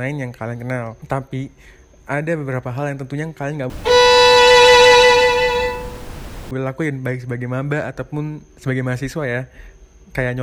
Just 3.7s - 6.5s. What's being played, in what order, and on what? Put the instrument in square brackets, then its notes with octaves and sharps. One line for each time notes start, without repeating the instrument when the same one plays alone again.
[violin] B4 A5